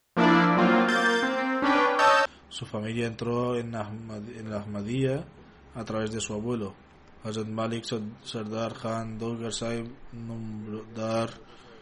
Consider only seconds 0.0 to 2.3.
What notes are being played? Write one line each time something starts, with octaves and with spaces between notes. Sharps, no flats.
F3 A#3 D4 E4 D5
F#3 A#3 C4 F4
A#3 G6 A6
C4
C#4 D4 B4 G5
C#5 D#5 A5 E6 G6